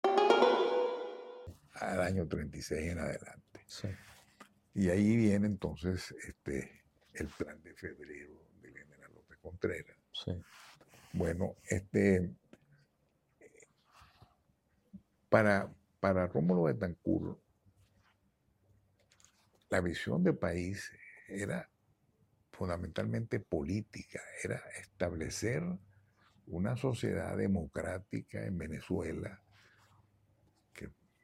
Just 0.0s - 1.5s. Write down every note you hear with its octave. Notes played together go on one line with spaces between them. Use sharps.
G4
G#4
A#4
B4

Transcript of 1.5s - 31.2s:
al año 36 en adelante. Y ahí viene entonces este, el plan de febrero del general López Contreras, bueno, este, para, para Rómulo Betancourt, la visión de país era fundamentalmente política, era establecer una sociedad democrática en Venezuela que